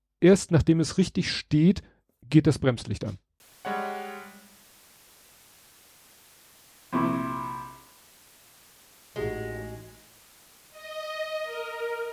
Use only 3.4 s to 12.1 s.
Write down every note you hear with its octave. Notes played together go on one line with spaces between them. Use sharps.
G3 G#3 C#5 F#5
A#1 C3 E4 C#6
A1 G#3 D#4 F#4 G4
D#5
A#4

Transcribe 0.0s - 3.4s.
erst nachdem es richtig steht, geht das Bremslicht an.